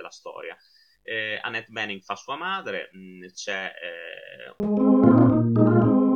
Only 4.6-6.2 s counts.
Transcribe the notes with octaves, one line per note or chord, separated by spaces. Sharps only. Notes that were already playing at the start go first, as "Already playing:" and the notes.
Already playing: G#3
C4
A#2 F4
D#4
D4 F4
A#2 D#4
G#3 D#4
F4
C4 D#4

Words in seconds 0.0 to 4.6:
la storia. Eh, Annette Benning fa sua madre, mh, c'è eh,